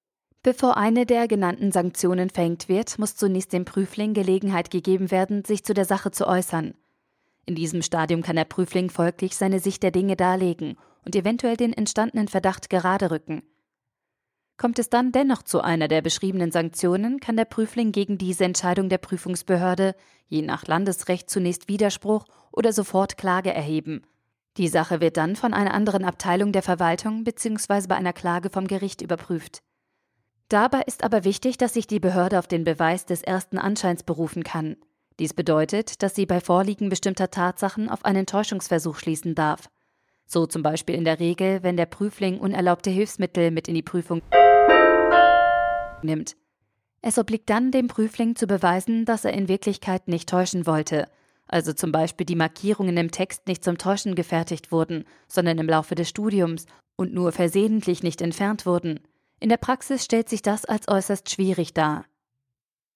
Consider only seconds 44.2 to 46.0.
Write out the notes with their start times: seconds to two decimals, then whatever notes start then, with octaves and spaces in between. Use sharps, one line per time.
44.32 G#4 C5 E5 F5
44.68 D4 E4 F4 A4 C5 D#5
45.11 D5 F5 C6 F6